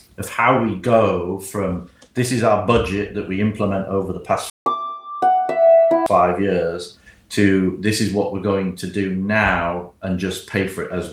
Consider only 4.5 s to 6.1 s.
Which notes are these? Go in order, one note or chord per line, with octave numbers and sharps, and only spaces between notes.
D6
F#5
E5
E4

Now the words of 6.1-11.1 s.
five years to this is what we're going to do now and just pay for it as